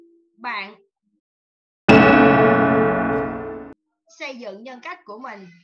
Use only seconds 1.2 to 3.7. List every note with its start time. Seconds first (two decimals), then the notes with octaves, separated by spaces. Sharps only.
1.88 F#1 B1 A3 C#4 E7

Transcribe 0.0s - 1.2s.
bạn